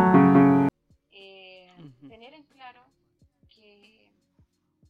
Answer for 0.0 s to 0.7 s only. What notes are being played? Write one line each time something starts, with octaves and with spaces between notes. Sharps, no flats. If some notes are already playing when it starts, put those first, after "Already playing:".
Already playing: F#3 A3
C#3
C#3